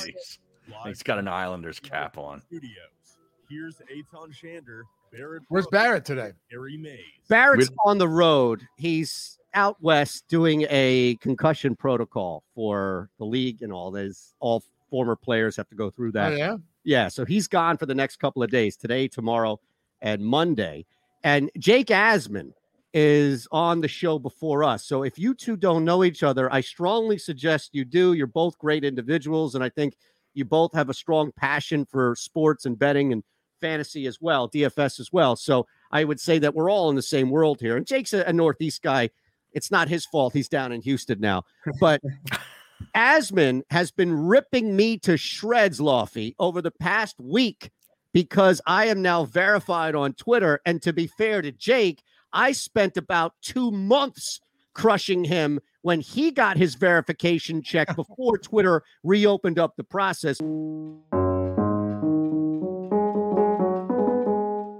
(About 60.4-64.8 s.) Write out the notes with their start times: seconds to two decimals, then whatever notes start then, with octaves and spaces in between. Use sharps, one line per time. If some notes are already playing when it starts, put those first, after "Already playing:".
Already playing: D#3
61.13 F#2
61.57 G#2
62.02 D#3
62.32 D#3
62.62 F#3
62.91 G#3
63.15 G#3
63.32 F#3
63.37 G#3
63.59 F#3
63.89 B3
63.98 G#3
64.07 B3
64.26 G#3